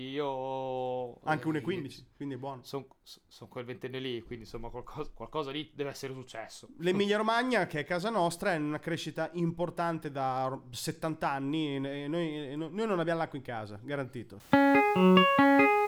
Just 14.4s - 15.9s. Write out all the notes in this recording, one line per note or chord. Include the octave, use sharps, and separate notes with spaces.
C#4
G#4
F#3
C#5
C#4
G#4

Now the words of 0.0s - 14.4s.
Io Anche 1,15, quindi è buono. Sono quel ventennio lì, quindi insomma qualcosa, qualcosa lì deve essere successo. L'Emilia Romagna, che è casa nostra, è in una crescita importante da or- 70 anni. Noi, noi non abbiamo l'acqua in casa, garantito.